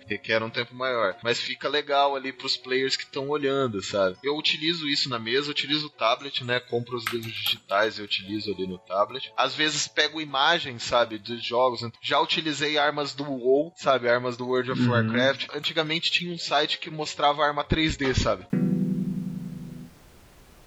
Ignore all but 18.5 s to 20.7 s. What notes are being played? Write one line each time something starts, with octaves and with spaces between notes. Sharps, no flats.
C#3 E3 F#3 G3 B3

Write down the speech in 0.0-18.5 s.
Requer um tempo maior. Mas fica legal ali pros players que estão olhando, sabe? Eu utilizo isso na mesa, utilizo o tablet, né? Compro os livros digitais e utilizo ali no tablet. Às vezes pego imagens, sabe, dos jogos. Já utilizei armas do WoW, sabe? Armas do World of uhum. Warcraft. Antigamente tinha um site que mostrava arma 3D, sabe?